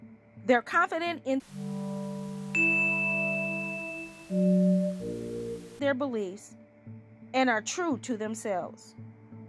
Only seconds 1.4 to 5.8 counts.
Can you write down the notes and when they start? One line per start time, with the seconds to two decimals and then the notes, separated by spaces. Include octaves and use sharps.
1.47 D3 G3
2.55 E4 E7
4.30 F#3 D5
5.01 A#1 A#4